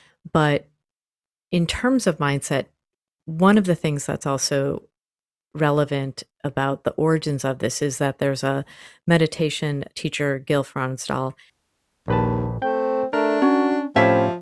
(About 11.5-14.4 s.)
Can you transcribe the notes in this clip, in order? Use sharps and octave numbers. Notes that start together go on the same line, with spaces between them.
A#1 D#2 B4 A5
A3 C4 G5
A3 D4 A#4
C#4 F#4
A2 F3 C4 C#4 E4 G4 E5 F5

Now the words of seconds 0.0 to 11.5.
But in terms of mindset, one of the things that's also relevant about the origins of this is that there's a meditation teacher, Gil Fronsdal,